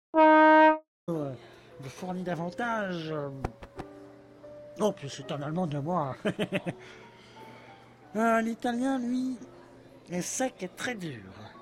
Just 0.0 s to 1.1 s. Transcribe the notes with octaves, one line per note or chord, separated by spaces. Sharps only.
D#4